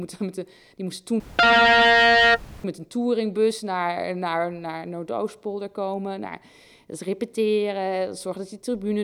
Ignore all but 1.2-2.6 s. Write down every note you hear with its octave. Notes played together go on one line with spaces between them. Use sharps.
A#4 F5